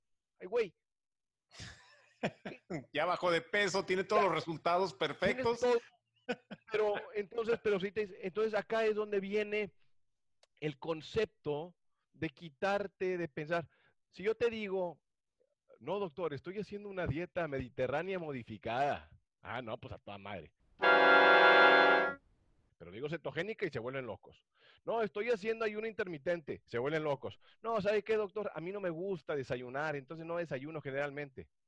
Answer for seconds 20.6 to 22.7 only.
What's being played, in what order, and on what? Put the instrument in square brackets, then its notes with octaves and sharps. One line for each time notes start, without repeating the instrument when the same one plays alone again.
[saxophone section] F#2 E3 G3 C#4 C5 F5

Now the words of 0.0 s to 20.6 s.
Ay, güey. ya bajó de peso, tiene todos los resultados perfectos. Pero entonces, pero sí entonces acá es donde viene el concepto de quitarte, de pensar, si yo te digo, no, doctor, estoy haciendo una dieta mediterránea modificada. Ah, no, pues a toda madre.